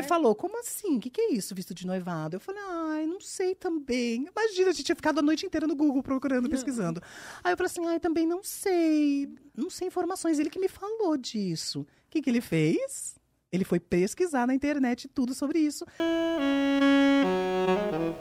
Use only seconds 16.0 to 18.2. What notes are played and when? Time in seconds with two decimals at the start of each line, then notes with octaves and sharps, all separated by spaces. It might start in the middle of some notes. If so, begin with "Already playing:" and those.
Already playing: E4
16.38 C#4
16.80 C#4
17.23 F#3
17.67 F#3
17.76 G#3
17.91 D#3
17.98 E3